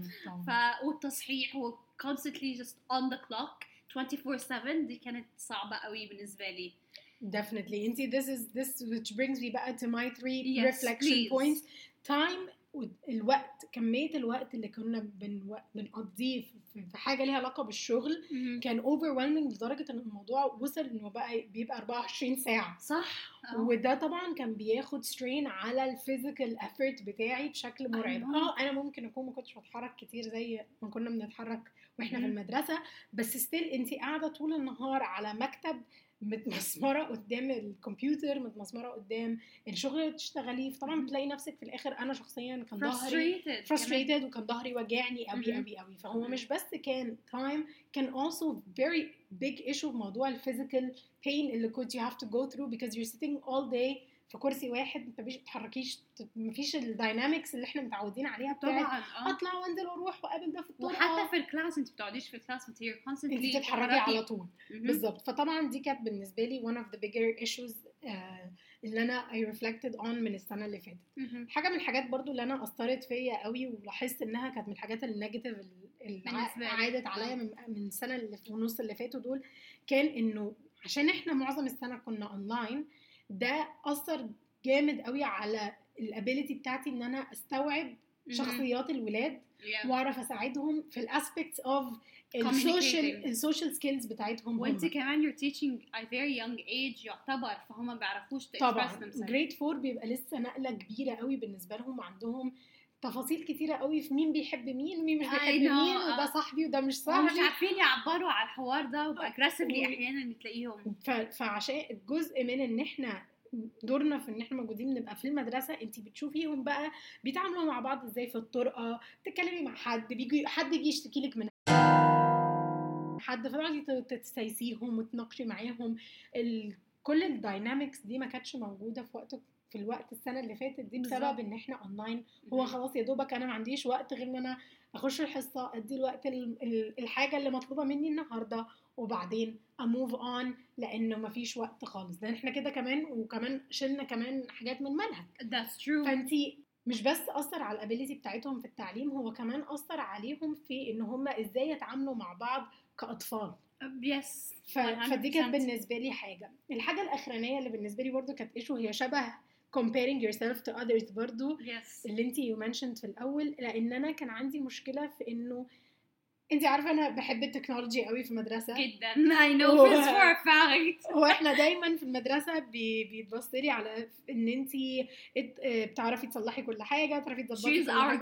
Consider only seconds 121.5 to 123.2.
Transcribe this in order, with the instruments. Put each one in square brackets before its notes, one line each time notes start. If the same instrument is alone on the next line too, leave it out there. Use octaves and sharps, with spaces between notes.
[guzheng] D#3 F3 G3 B3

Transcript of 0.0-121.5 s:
طبعا. ف... والتصحيح و constantly just on the clock 24/7 دي كانت صعبة قوي بالنسبة لي. Definitely. انت this is this which brings me بقى to my three Yes, reflection please. points. Time الوقت كمية الوقت اللي كنا بن... بنقضيه في في حاجة ليها علاقة بالشغل كان overwhelming لدرجة إن الموضوع وصل إنه بقى بيبقى 24 ساعة صح آه. وده طبعا كان بياخد strain على ال physical effort بتاعي بشكل مرعب know. آه أنا ممكن أكون ما كنتش بتحرك كتير زي ما كنا بنتحرك وإحنا في مهم. المدرسة بس still انت قاعدة طول النهار على مكتب متمسمرة قدام الكمبيوتر متمسمرة قدام الشغل اللي بتشتغليه فطبعا. بتلاقي نفسك في الآخر أنا شخصيا كان ظهري frustrated وكان ظهري وجعني قوي. قوي قوي فهو. مش بس كان time كان also very big issue في موضوع ال physical pain اللي كنت you have to go through because you're sitting all day في كرسي واحد مش بتتحركيش مفيش ال dynamics اللي إحنا متعودين عليها طبعا آه. أطلع وأنزل وأروح وأقابل ده في الطرق وحتى في ال class أنت بتقعديش في الكلاس أنت constantly أنت بتتحركي على طول. بالظبط. فطبعا دي كانت بالنسبة لي one of the bigger issues آه، اللي أنا I reflected on من السنة اللي فاتت. حاجة من الحاجات برضو اللي أنا أثرت فيا قوي ولاحظت إنها كانت من الحاجات ال negative اللي. عادت عليا من من السنة اللي ونص اللي فاتوا دول كان إنه عشان إحنا معظم السنة كنا اونلاين ده أثر جامد قوي على ال ability بتاعتي إن أنا أستوعب شخصيات الولاد Yeah. وأعرف أساعدهم في ال aspects of ال social. ال social skills بتاعتهم وانت. كمان teaching at a very young age يعتبر فهم ما بيعرفوش طبعا. grade four بيبقى لسه نقلة كبيرة قوي بالنسبة لهم عندهم تفاصيل كتيرة قوي في مين بيحب مين ومين مش بيحب مين وده آه. صاحبي وده مش هم مش صاحبي. عارفين يعبروا على الحوار ده و aggressively أحيانا تلاقيهم فعشان جزء من إن إحنا دورنا في إن إحنا موجودين نبقى في المدرسة انت بتشوفيهم بقى بيتعاملوا مع بعض إزاي في الطرقة تتكلمي مع حد بيجي حد يجي يشتكي لك من